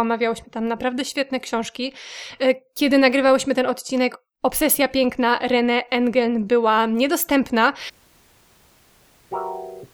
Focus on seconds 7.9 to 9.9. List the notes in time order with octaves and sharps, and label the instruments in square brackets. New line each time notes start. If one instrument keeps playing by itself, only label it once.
[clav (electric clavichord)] F#3 F#4 G4 A#4 B4 E5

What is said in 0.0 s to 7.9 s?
Omawiałyśmy tam naprawdę świetne książki. E, kiedy nagrywałyśmy ten odcinek, Obsesja piękna René Engeln była niedostępna,